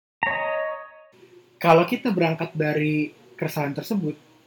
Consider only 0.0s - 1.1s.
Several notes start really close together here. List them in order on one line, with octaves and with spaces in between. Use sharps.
A#5 C#5 D#5